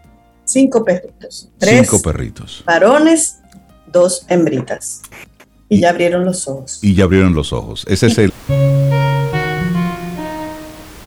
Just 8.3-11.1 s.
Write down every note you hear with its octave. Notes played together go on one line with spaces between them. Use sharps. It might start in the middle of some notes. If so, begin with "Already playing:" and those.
C#3 C#5
A#4
D#3 F#4
F3
F4
D#4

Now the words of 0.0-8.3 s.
Cinco perritos. Tres cinco perritos. Varones, dos hembritas. Y, ya abrieron los ojos. Y ya abrieron los ojos. Ese es el.